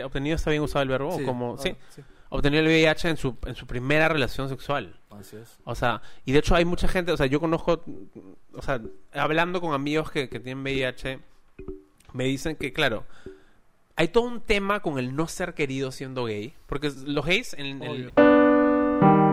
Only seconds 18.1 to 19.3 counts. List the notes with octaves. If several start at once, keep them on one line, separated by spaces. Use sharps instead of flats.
B3 D4
D#3 G3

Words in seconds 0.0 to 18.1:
obtenido está bien usado el verbo, Sí. o como, Ah, sí, sí. obtenido el VIH en su, en su primera relación sexual. Así es. O sea, y de hecho hay mucha gente, o sea, yo conozco, o sea, hablando con amigos que, que tienen VIH, me dicen que, claro, hay todo un tema con el no ser querido siendo gay, porque los gays en, en-